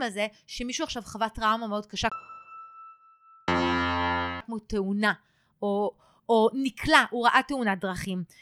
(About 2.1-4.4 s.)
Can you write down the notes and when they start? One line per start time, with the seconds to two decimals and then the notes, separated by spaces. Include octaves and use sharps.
2.12 E6
3.48 F2